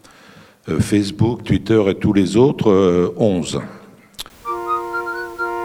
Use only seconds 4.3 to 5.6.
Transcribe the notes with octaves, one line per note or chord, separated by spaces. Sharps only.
F4 A#4 D6
D#6
F6
F6
F#6
F4 A#4 F6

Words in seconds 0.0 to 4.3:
Euh, Facebook, Twitter et tous les autres, 11.